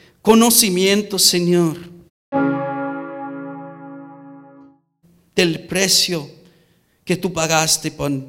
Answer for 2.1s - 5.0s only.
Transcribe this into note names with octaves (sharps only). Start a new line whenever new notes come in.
C#3 E3 C#4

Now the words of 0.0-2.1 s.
conocimiento, Señor,